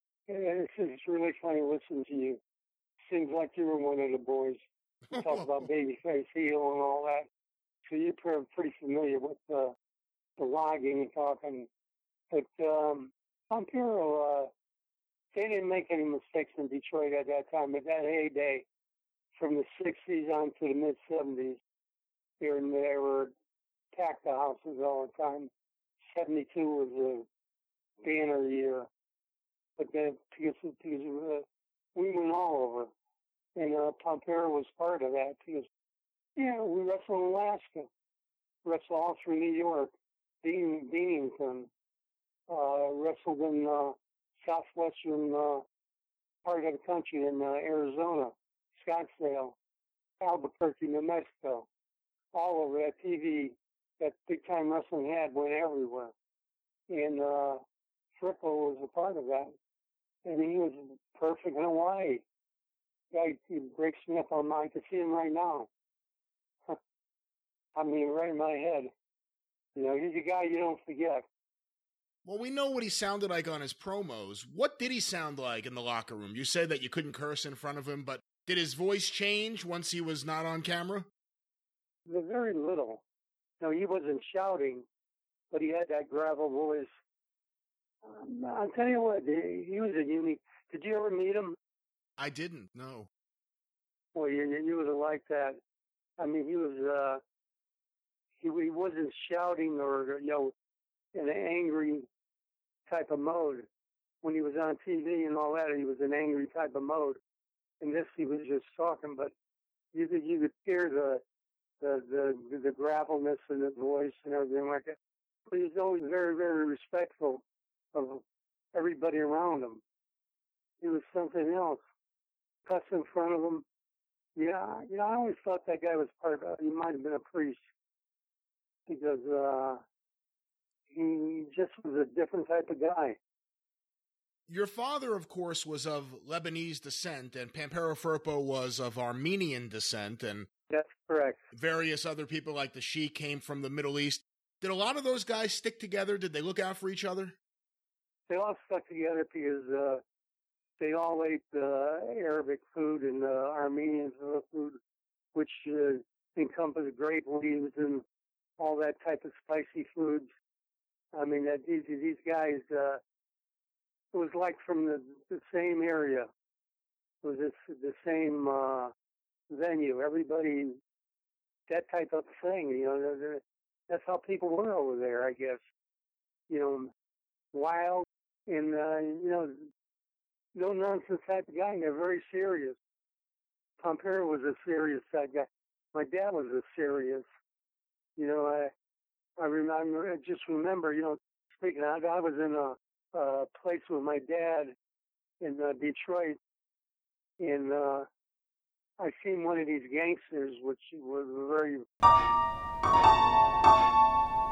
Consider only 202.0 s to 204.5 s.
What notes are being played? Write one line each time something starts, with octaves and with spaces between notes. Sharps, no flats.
A#5 D6
C#6
A#5
A5 C#6
A5 C#6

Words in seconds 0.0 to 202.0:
it's, it's really funny listening to you. Seems like you were one of the boys talk about babyface heel and all that. So you're pretty familiar with the the logging and talking. But um, Pompero, uh, they didn't make any mistakes in Detroit at that time. At that heyday, from the 60s on to the mid 70s, here and there were packed the houses all the time. 72 was a banner year. But then, because, because uh, we went all over. And uh, Pompero was part of that because, yeah, we wrestled in Alaska, wrestled all through New York, Dean, Deanington, uh, wrestled in uh, southwestern uh, part of the country in uh, Arizona, Scottsdale, Albuquerque, New Mexico, all over that TV. That big time wrestling had went everywhere, and uh, Firpo was a part of that, and he was perfect in Hawaii guy he breaks me up on mine. Can see him right now. I mean, right in my head. You know, he's a guy you don't forget. Well, we know what he sounded like on his promos. What did he sound like in the locker room? You said that you couldn't curse in front of him, but did his voice change once he was not on camera? Very little. No, he wasn't shouting, but he had that gravel voice. Um, I'll tell you what, he was a unique. Did you ever meet him? I didn't. No. Well, you, you was like that. I mean, he was. uh He he wasn't shouting or you know in an angry type of mode. When he was on TV and all that, he was an angry type of mode. In this, he was just talking, but you could you could hear the the the the gravelness in his voice and everything like that. But he was always very very respectful of everybody around him. He was something else. Cuss in front of him. Yeah, you know, I always thought that guy was part of. He might have been a priest because uh he just was a different type of guy. Your father, of course, was of Lebanese descent, and Pampero Firpo was of Armenian descent, and that's correct. Various other people, like the Sheik, came from the Middle East. Did a lot of those guys stick together? Did they look out for each other? They all stuck together because uh, they all ate uh, Arabic food and uh, Armenian food, which uh, encompassed grape leaves and all that type of spicy foods. I mean, that these these guys, uh, it was like from the, the same area. It was this, the same uh, venue. Everybody, that type of thing. You know, that's how people were over there. I guess. You know, wild and uh, you know, no nonsense type of guy. And they're very serious. Pampero was a serious type guy. My dad was a serious. You know, I I remember, I just remember, you know, speaking of, I was in a, a place with my dad in uh, Detroit, and uh, I seen one of these gangsters, which was very